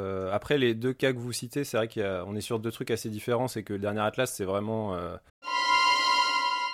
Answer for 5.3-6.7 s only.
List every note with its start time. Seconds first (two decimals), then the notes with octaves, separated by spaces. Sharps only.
5.47 B5 C6 F6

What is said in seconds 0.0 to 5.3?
après, les deux cas que vous citez, c'est vrai qu'on est sur deux trucs assez différents. C'est que le dernier Atlas, c'est vraiment